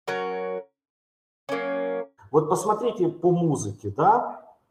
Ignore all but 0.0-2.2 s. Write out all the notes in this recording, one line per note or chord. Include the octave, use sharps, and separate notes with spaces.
F#3 C#4 F#4 A#4
F#3 A#3 C#4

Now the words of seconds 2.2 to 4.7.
Вот посмотрите по музыке, да,